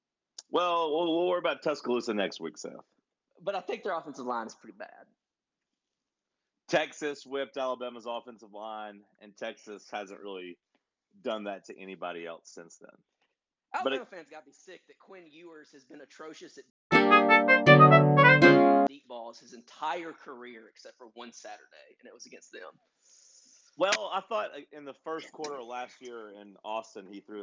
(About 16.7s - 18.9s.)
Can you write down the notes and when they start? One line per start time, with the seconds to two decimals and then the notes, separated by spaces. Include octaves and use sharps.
16.92 G3 A#3 D4 G4 A4
17.11 G#4
17.30 A4
17.48 C5
17.66 D3 F#3 B3 D5
17.80 D#5
17.91 E5
18.17 C#5
18.24 B4
18.29 C5
18.42 G#3 C#4 F4 C5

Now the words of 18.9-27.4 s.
deep balls his entire career, except for one Saturday, and it was against them. Well, I thought uh, in the first quarter of last year in Austin, he threw